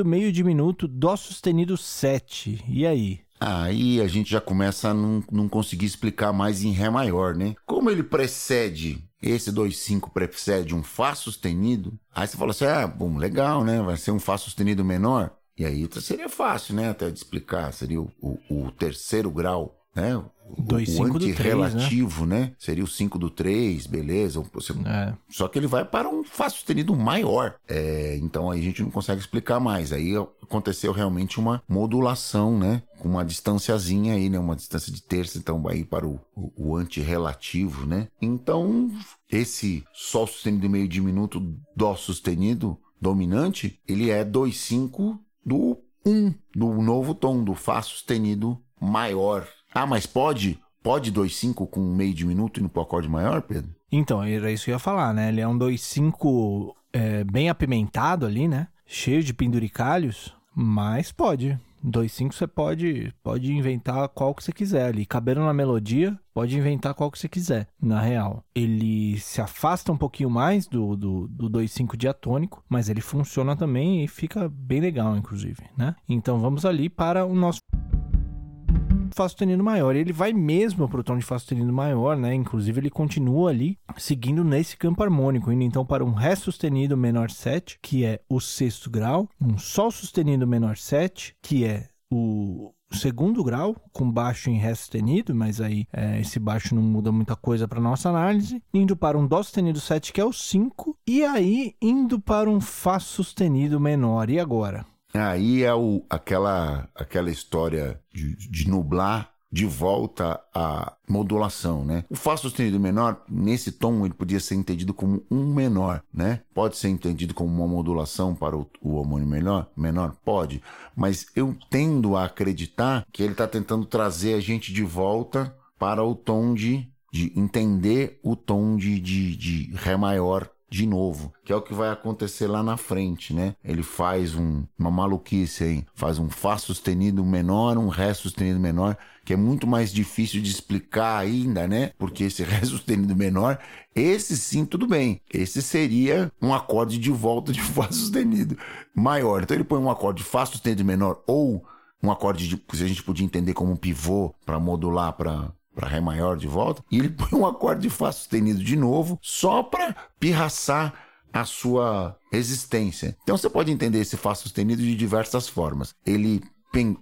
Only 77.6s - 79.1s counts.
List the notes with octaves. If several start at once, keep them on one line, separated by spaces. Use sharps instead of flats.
D3
D3
D3
E3
D3
G3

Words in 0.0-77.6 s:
meio diminuto, Dó sustenido 7. E aí? Aí a gente já começa a não, não conseguir explicar mais em Ré maior, né? Como ele precede, esse 2,5 precede um Fá sustenido, aí você fala assim: ah, bom, legal, né? Vai ser um Fá sustenido menor. E aí seria fácil, né? Até de explicar. Seria o, o, o terceiro grau, né? O, Dois, o cinco do três, antirrelativo, né? Seria o 5 do 3, beleza. Você- É. Só que ele vai para um Fá sustenido maior. É, então aí a gente não consegue explicar mais. Aí aconteceu realmente uma modulação, né? Com uma distanciazinha aí, né? Uma distância de terça, então vai ir para o, o, o antirrelativo, né? Então, esse Sol sustenido meio diminuto, Dó sustenido dominante, ele é 2,5 do 1, do novo tom, do Fá sustenido maior. Ah, mas pode? Pode 2,5 com meio diminuto e no pro acorde maior, Pedro? Então, era isso que eu ia falar, né? Ele é um 2,5 é, bem apimentado ali, né? Cheio de penduricalhos, mas pode. 2,5 você pode, pode inventar qual que você quiser ali. Cabendo na melodia, pode inventar qual que você quiser, na real. Ele se afasta um pouquinho mais do, do, do 2,5 diatônico, mas ele funciona também e fica bem legal, inclusive, né? Então vamos ali para o nosso